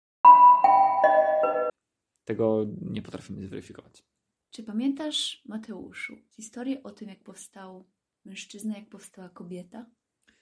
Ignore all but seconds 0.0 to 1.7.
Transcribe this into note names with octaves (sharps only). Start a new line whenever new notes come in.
B5
G5
D#5
B4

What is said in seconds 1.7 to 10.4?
Tego nie potrafimy zweryfikować. Czy pamiętasz, Mateuszu, historię o tym, jak powstał mężczyzna, jak powstała kobieta?